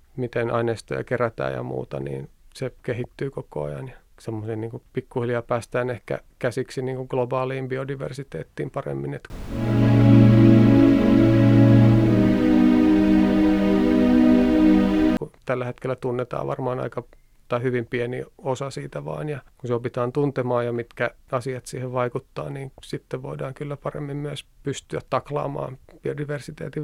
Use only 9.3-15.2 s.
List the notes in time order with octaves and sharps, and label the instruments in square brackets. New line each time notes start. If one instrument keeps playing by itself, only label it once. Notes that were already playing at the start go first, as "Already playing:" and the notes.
[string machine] A#2 G#3 C#4 E4
G3 B3 D#4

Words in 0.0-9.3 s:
miten aineistoja kerätään ja muuta, niin se kehittyy koko ajan. Ja semmoisen niin pikkuhiljaa päästään ehkä käsiksi niin kuin globaaliin biodiversiteettiin paremmin, että